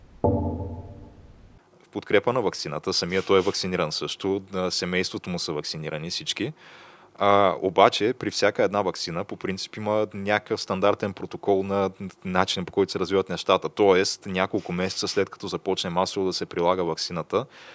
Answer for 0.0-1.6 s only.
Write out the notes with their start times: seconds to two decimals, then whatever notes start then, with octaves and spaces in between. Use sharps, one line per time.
0.24 F2 G#2 C#3 A#3 B3 D4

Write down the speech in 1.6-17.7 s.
в подкрепа на ваксината, самия той е вакциниран също, семейството му са вакцинирани всички. А, обаче, при всяка една вакцина, по принцип има някакъв стандартен протокол на начин по който се развиват нещата. Тоест, няколко месеца след като започне масово да се прилага вакцината,